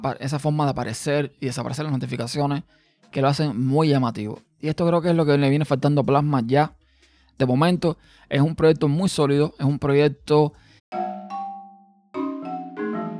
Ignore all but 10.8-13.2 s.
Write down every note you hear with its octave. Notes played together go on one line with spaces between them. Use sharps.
G3 G#3 B3 F4 D#5 F#5
G5 C#6
C#4 D#4 F#4 D#5 B5 C6
F3 C4 F#5
A3 A#3 D4 D#4 G#4
E3 F3 G3 B3 F#4